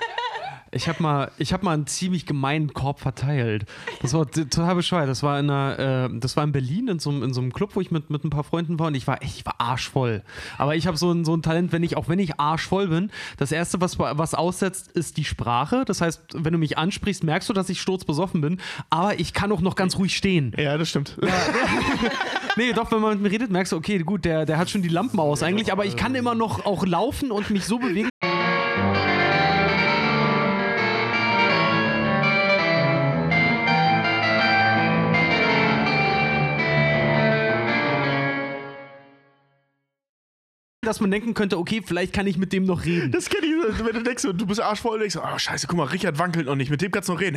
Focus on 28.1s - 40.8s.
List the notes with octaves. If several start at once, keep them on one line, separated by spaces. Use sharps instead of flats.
F3 C#5
A#3
A#3
G2
D3 G4
F4
G3
F4
E2 G4
G3
G3 A4
A#4
D2 A4
A#3
G3
G3
A#3
A#2 A4
A#3
A2 A#4
G3
A#4
E3 C#5
A2
D2
G3
G3 D5
G3
D5
E3 E5
C#3
C#3
E2
A2 F5
A#3
E3 G5
A2
A2 F5
A2 E5
A#3 G5
A2
E3
F2
F2 F5
A3 A#4
A#4
C#3 A4
D2
D2 G4
D2
D2
D2
D2 E4
D2
A#2
A3
A3
A#2
A#3 D4
C#3
C#4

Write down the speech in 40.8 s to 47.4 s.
dass man denken könnte, okay, vielleicht kann ich mit dem noch reden. Das kenne ich, wenn du denkst, du bist arschvoll, denkst du, oh scheiße, guck mal, Richard wankelt noch nicht, mit dem kannst du noch reden.